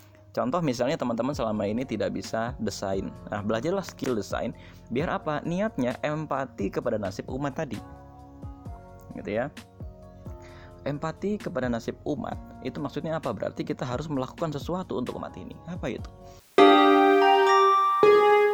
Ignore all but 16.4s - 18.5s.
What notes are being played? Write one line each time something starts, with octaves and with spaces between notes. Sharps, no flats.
D4 G4 F5 D#6
A#5
D6 A#6
G#4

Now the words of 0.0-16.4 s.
Contoh misalnya teman-teman selama ini tidak bisa desain. Nah, belajarlah skill desain biar apa? Niatnya empati kepada nasib umat tadi. Gitu ya. Empati kepada nasib umat itu maksudnya apa? Berarti kita harus melakukan sesuatu untuk umat ini. Apa itu?